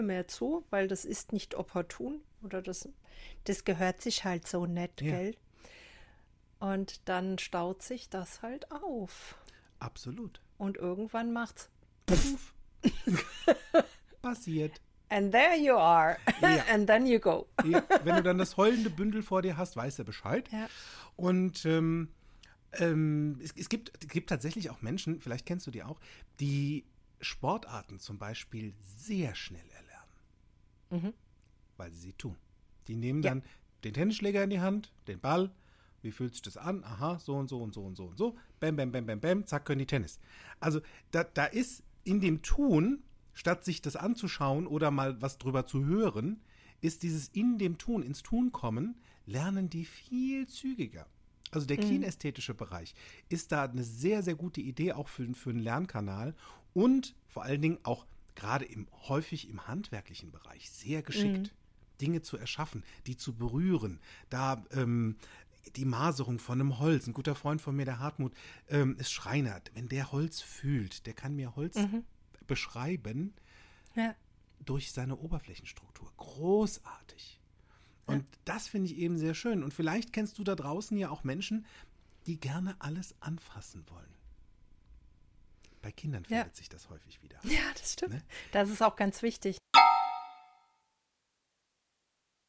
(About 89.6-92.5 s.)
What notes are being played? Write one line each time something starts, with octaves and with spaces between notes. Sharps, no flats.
F#5 G5 A5 A#5 D#6 E6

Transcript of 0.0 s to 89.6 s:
mehr zu, weil das ist nicht opportun oder das, das gehört sich halt so nett, Ja. gell? Und dann staut sich das halt auf. Absolut. Und irgendwann macht's. Puff. Passiert. And there you are. Ja. And then you go. Ja, wenn du dann das heulende Bündel vor dir hast, weißt du Bescheid. Ja. Und ähm, ähm, es, es, gibt, es gibt tatsächlich auch Menschen, vielleicht kennst du die auch, die Sportarten zum Beispiel sehr schnell erlernen. Weil sie sie tun. Die nehmen Mhm. Dann den Tennisschläger in die Hand, den Ball. Wie fühlt sich das an? Aha, so und so und so und so und so. Bam, bam, bam, bam, bam, zack, können die Tennis. Also da, da ist in dem Tun, statt sich das anzuschauen oder mal was drüber zu hören, ist dieses in dem Tun, ins Tun kommen, lernen die viel zügiger. Also der kinästhetische Bereich ist da eine sehr, sehr gute Idee auch für, für einen Lernkanal und vor allen Dingen auch gerade im, häufig im handwerklichen Bereich sehr geschickt. Dinge zu erschaffen, die zu berühren, da ähm, die Maserung von einem Holz. Ein guter Freund von mir, der Hartmut, ähm, ist Schreiner. Wenn der Holz fühlt, der kann mir Holz beschreiben Ja. durch seine Oberflächenstruktur. Großartig. Und das finde ich eben sehr schön. Und vielleicht kennst du da draußen ja auch Menschen, die gerne alles anfassen wollen. Bei Kindern Ja. findet sich das häufig wieder. Ja, das stimmt. Ne? Das ist auch ganz wichtig,